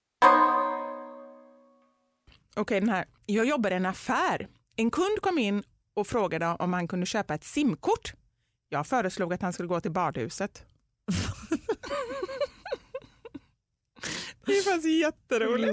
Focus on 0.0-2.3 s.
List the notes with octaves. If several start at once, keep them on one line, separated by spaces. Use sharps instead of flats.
B3 D#4 C5 C#5